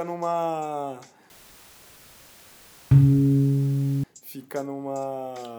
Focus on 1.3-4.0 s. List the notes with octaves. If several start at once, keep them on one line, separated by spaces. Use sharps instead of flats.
C#3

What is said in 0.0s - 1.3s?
numa.